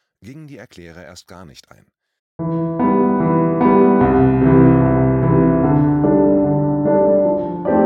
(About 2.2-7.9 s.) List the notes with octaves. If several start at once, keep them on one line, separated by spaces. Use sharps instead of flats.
E3
G3 B3
E3
G3 B3
C2
C3 E3
C2
C3 E3
D3
G3 D4 A4 D5
D3
G3 D4 A4 D5
F3
A3 C4 G4 D5